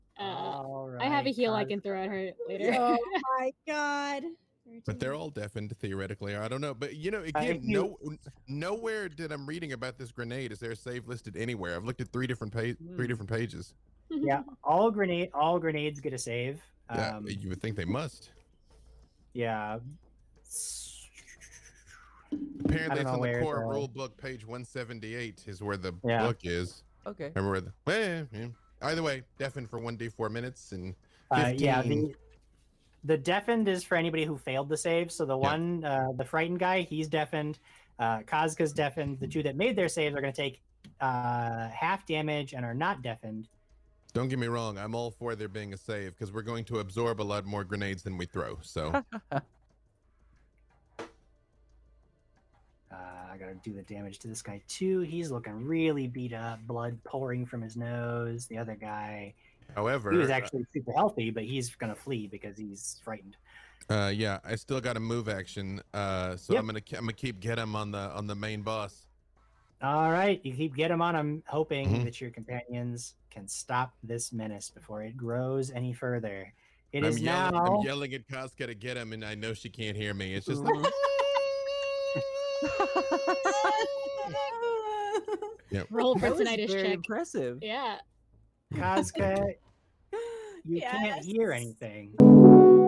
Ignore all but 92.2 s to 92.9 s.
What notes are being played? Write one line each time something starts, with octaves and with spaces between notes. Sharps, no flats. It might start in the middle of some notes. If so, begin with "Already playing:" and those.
Already playing: D3 G#3 B3
F#4